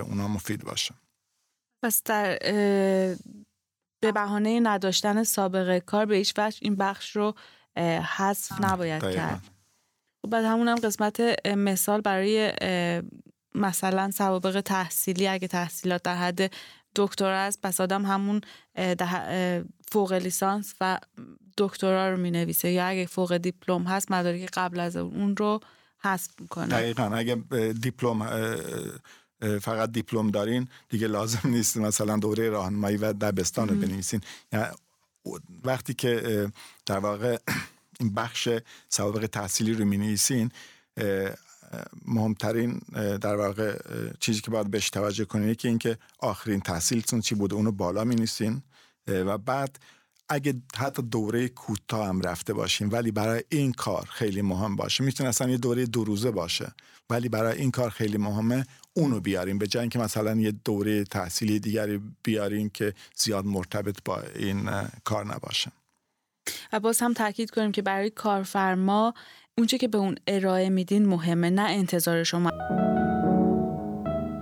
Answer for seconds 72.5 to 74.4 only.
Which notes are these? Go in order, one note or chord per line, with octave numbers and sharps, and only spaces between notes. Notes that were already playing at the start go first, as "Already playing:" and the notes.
Already playing: E2 D#5
F#5
D#3 F#3 A3
E5
E2 F#5
D#3 F#3 A3
D#2
D#3 G#3
D#2 E5